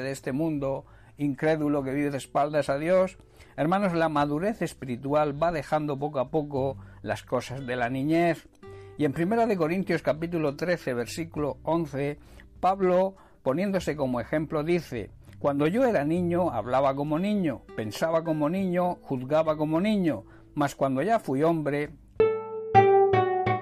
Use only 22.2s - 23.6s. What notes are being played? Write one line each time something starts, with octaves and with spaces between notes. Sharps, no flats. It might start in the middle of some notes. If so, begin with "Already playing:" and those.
Already playing: A4
G4
F#4
F#4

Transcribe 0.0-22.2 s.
de este mundo, incrédulo que vive de espaldas a Dios. Hermanos, la madurez espiritual va dejando poco a poco las cosas de la niñez. Y en Primera de Corintios capítulo 13 versículo 11, Pablo poniéndose como ejemplo, dice, Cuando yo era niño hablaba como niño, pensaba como niño, juzgaba como niño, mas cuando ya fui hombre,